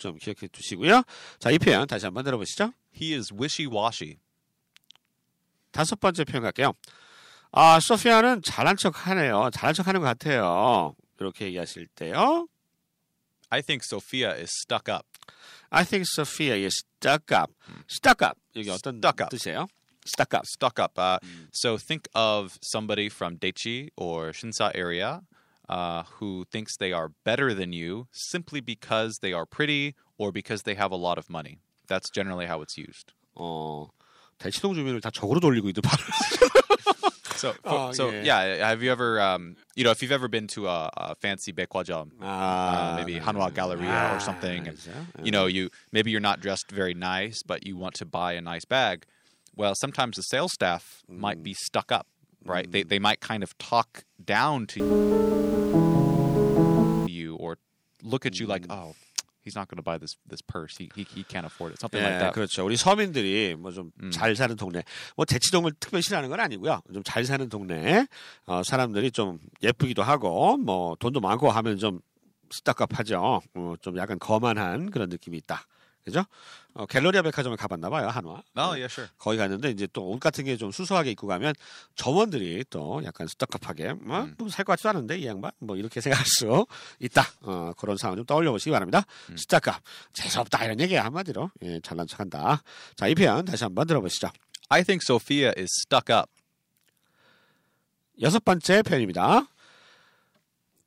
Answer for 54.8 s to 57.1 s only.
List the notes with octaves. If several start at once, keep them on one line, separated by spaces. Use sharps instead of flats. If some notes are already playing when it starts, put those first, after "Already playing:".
Already playing: G#3 D4
G#3
A4
D4
G#3
E3
C#3
C#3
G#3
E3
A3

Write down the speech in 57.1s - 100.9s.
you or look at you like, oh, he's not going to buy this this purse. He, he he can't afford it. Something like 예, that. 그렇죠. 우리 서민들이 뭐좀잘 사는 동네, 뭐 대치동을 특별히 싫어하는 건 아니고요. 좀잘 사는 동네, 어, 사람들이 좀 예쁘기도 하고, 뭐 돈도 많고 하면 좀 스타깝하죠. 어, 좀 약간 거만한 그런 느낌이 있다. 그죠? 어, 갤러리아 백화점을 가봤나 봐요, 한화. Oh yeah, sure. 거기 갔는데 이제 또옷 같은 게좀 수수하게 입고 가면 점원들이 또 약간 스타깝하게 음. 뭐살 것 같지도 않은데 이 양반 뭐 이렇게 생각할 수 있다. 어, 그런 상황 좀 떠올려 보시기 바랍니다. 음. 스타깝 재수없다 이런 얘기 한마디로 예, 잘난 척한다. 자, 이 표현 다시 한번 들어보시죠. I think Sophia is stuck up. 여섯 번째 표현입니다.